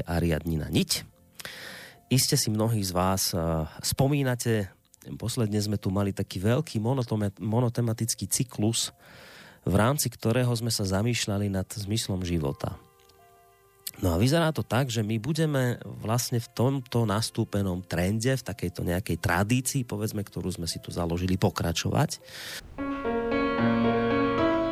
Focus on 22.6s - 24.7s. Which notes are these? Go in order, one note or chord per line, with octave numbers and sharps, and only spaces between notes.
C#4
A#3
C#4
A#2
A#3
C#4
E4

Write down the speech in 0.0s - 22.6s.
Ariadnina Niť. Iste si mnohí z vás uh, spomínate, posledne sme tu mali taký veľký monotematický cyklus, v rámci ktorého sme sa zamýšľali nad zmyslom života. No a vyzerá to tak, že my budeme vlastne v tomto nastúpenom trende, v takejto nejakej tradícii, povedzme, ktorú sme si tu založili, pokračovať.